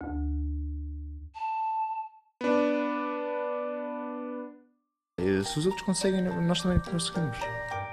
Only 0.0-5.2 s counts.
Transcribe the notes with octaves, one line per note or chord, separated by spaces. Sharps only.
D2
A5
B3 D4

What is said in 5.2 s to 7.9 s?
E se os outros conseguem, nós também conseguimos.